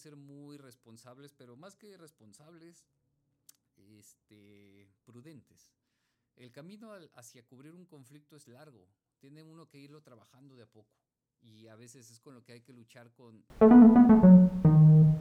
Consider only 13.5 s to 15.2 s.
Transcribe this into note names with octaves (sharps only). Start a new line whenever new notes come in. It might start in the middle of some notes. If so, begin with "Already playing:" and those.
A3
B3
A3
B3
A3
F#3
D#3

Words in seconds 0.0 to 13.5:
ser muy responsables, pero más que responsables, este, prudentes. El camino hacia cubrir un conflicto es largo, tiene uno que irlo trabajando de a poco. Y a veces es con lo que hay que luchar con,